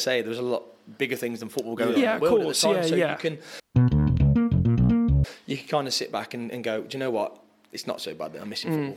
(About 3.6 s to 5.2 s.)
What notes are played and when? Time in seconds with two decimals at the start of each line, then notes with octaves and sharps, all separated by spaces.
3.76 B2
3.92 D2
4.07 E1
4.20 C#2
4.36 A#3
4.51 F1
4.65 A#2
4.78 B1
4.89 A#3
5.08 C#2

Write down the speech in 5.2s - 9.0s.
you can kind of sit back and, and go, do you know what? It's not so bad that I'm missing football